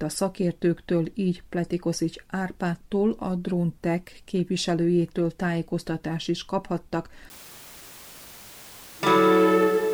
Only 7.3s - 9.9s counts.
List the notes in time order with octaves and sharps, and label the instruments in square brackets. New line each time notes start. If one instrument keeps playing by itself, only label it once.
[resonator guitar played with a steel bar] F#3 G3 [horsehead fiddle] E4 A4